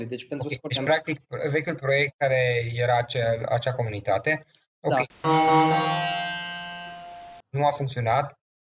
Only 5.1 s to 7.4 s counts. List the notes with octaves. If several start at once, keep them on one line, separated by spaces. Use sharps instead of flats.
D#3
D#3
F3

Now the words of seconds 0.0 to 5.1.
Deci, pentru okay. Scorly deci practic, vechiul proiect care era acea, acea comunitate, ok, da.